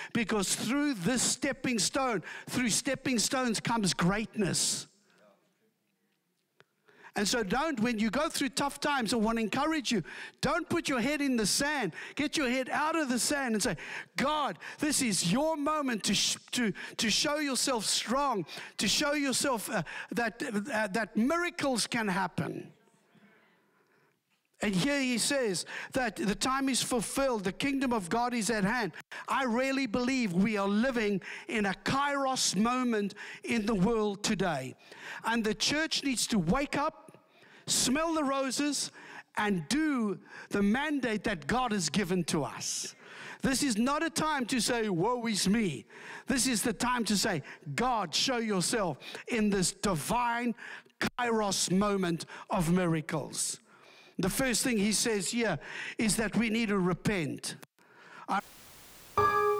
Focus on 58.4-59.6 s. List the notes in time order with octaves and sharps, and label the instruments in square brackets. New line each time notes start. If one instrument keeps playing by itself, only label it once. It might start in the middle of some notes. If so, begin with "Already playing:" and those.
[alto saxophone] G#4 [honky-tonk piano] D6